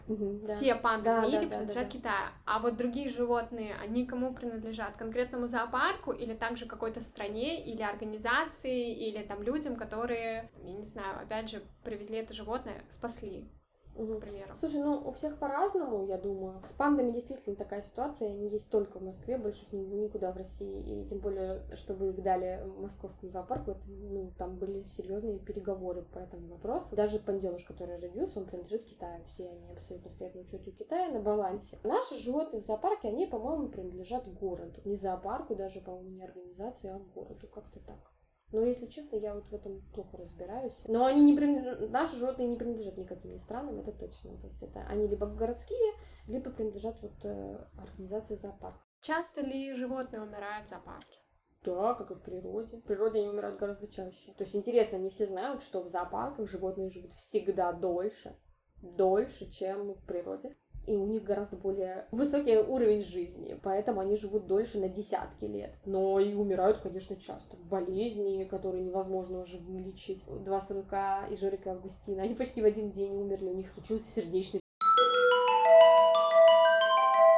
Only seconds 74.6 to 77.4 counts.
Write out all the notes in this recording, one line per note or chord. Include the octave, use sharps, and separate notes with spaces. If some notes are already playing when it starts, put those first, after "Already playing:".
E6
B4
F6
B5
A5
E5
B5
B5
D6
E5
B5
G6
C6
G5
E5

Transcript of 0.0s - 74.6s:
Угу, да. Все панды да, в мире да, принадлежат да, да, Китаю. А вот другие животные, они кому принадлежат? Конкретному зоопарку или также какой-то стране или организации или там людям, которые, я не знаю, опять же, привезли это животное, спасли Угу. К Слушай, ну у всех по-разному, я думаю. С пандами действительно такая ситуация, они есть только в Москве, больше их никуда в России. И тем более, чтобы их дали московскому зоопарку, это, ну, там были серьезные переговоры по этому вопросу. Даже панденыш, который родился, он принадлежит Китаю. Все они абсолютно стоят на учете у Китая на балансе. Наши животные в зоопарке, они, по-моему, принадлежат городу. Не зоопарку даже, по-моему, не организации, а городу. Как-то так. Но, если честно, я вот в этом плохо разбираюсь. Но они не при... наши животные не принадлежат никаким странам, это точно. То есть это они либо городские, либо принадлежат вот э, организации зоопарка. Часто ли животные умирают в зоопарке? Да, как и в природе. В природе они умирают гораздо чаще. То есть интересно, не все знают, что в зоопарках животные живут всегда дольше. Дольше, чем в природе и у них гораздо более высокий уровень жизни, поэтому они живут дольше на десятки лет. Но и умирают, конечно, часто. Болезни, которые невозможно уже вылечить. Два сурка и Жорика Августина, они почти в один день умерли, у них случился сердечный